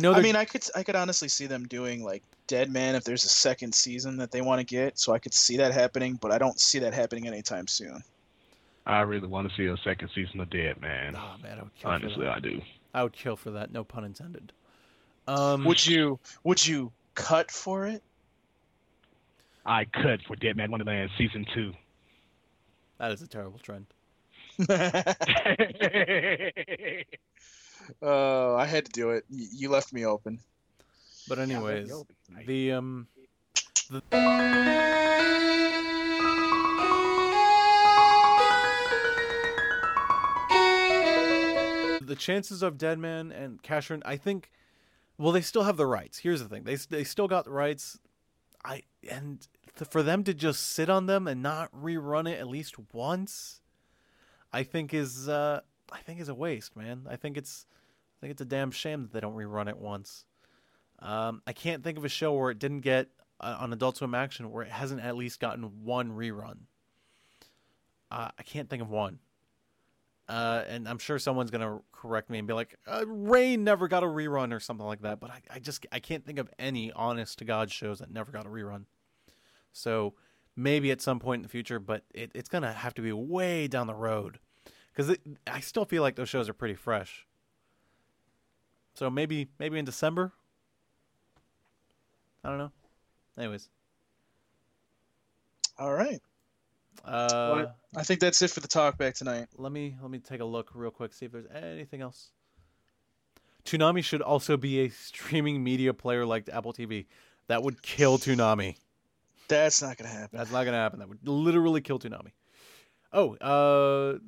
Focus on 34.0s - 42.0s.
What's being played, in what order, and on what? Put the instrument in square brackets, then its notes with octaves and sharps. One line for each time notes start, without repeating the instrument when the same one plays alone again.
[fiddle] B3 [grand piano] E5
[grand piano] C#6
G#6
G#6
[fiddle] D#4 [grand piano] A#6
[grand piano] G#6
A#6
G#6
[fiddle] E4 [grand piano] F#6
[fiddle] E4
[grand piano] D#6
E6
D#6
C#6
C#6
[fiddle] F#4 [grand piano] D#6
[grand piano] C#6
B5
C#6
[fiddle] G#4
[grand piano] D#6
C#6
C#6
C#6
[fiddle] B4 [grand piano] D#6
[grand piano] F#6
G#6
F#6
[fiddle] A#4 [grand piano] G#6
[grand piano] F#6
A#6
A#6
A#6
G#6
F#6
E6
C#6
C#6
C#6
B5
[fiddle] F#4 [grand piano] A#5
[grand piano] E5
[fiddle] E4 [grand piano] D#5
[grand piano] B4
C#5
E5
[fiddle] E4 [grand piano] C#5
[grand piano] B4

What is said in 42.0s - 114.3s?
the chances of Deadman and Casshern, I think, well, they still have the rights. Here's the thing: they they still got the rights. I and th- for them to just sit on them and not rerun it at least once, I think is uh, I think is a waste, man. I think it's I think it's a damn shame that they don't rerun it once. Um, I can't think of a show where it didn't get uh, on Adult Swim Action where it hasn't at least gotten one rerun. Uh, I can't think of one. Uh, and I'm sure someone's gonna correct me and be like, uh, "Rain never got a rerun" or something like that. But I, I just I can't think of any honest to god shows that never got a rerun. So maybe at some point in the future, but it, it's gonna have to be way down the road because I still feel like those shows are pretty fresh. So maybe maybe in December. I don't know. Anyways, All right. Uh, I think that's it for the talk back tonight. let me let me take a look real quick see if there's anything else Toonami should also be a streaming media player like Apple TV. That would kill Toonami. That's not gonna happen. That's not gonna happen. That would literally kill Toonami. Oh, uh,